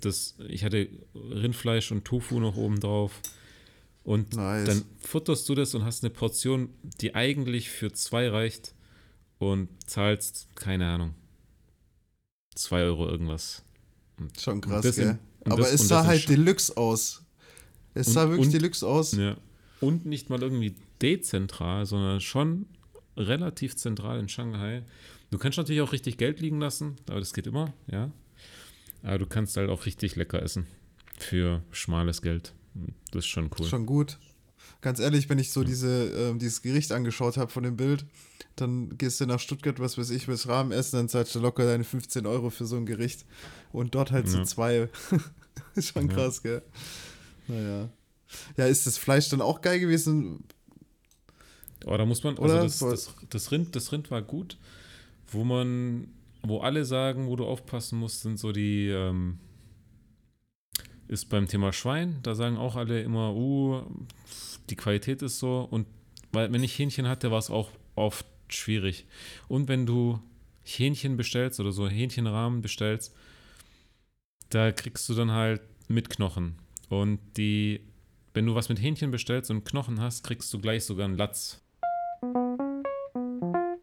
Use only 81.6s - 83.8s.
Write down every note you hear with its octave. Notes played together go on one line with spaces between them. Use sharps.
F5
B3
B3
C#4
C#5
B3
F3
F4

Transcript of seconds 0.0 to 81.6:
Das, ich hatte Rindfleisch und Tofu noch oben drauf. Und nice. dann futterst du das und hast eine Portion, die eigentlich für zwei reicht und zahlst, keine Ahnung, zwei Euro irgendwas. Und Schon krass, gell? In, Aber das, es sah halt Deluxe aus. Es und, sah wirklich und, Deluxe aus. Ja. Und nicht mal irgendwie dezentral, sondern schon relativ zentral in Shanghai. Du kannst natürlich auch richtig Geld liegen lassen, aber das geht immer, ja. Aber du kannst halt auch richtig lecker essen. Für schmales Geld. Das ist schon cool. Schon gut. Ganz ehrlich, wenn ich so diese, äh, dieses Gericht angeschaut habe von dem Bild, dann gehst du nach Stuttgart, was weiß ich, bis Rahmen essen, dann zahlst du locker deine 15 Euro für so ein Gericht. Und dort halt ja. so zwei. ist schon ja. krass, gell? Naja. Ja, ist das Fleisch dann auch geil gewesen? Oh, da muss man, also das, das, das, Rind, das Rind war gut. Wo man, wo alle sagen, wo du aufpassen musst, sind so die, ähm, ist beim Thema Schwein. Da sagen auch alle immer, uh, die Qualität ist so. Und weil, wenn ich Hähnchen hatte, war es auch oft schwierig. Und wenn du Hähnchen bestellst oder so Hähnchenrahmen bestellst, da kriegst du dann halt mit Knochen. Und die, wenn du was mit Hähnchen bestellst und Knochen hast, kriegst du gleich sogar einen Latz.